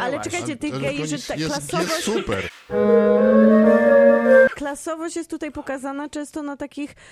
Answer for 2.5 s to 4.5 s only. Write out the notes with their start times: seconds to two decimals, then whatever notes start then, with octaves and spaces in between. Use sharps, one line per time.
2.70 G#3 B4
2.86 A#4
3.01 B4
3.17 A3 C5
3.32 C#5
3.43 D5
3.48 D#5
3.64 A#3 D5
3.87 C#5
4.10 D5
4.25 C5